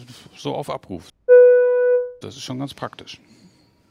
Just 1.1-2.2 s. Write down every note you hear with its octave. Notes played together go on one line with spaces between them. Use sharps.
B4